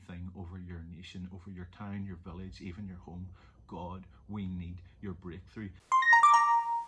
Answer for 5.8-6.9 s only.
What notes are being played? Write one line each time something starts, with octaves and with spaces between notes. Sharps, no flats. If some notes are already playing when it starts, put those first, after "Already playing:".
C6
A#6
A#5
D6
A#5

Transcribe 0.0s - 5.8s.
thing over your nation, over your town, your village, even your home. God, we need your breakthrough.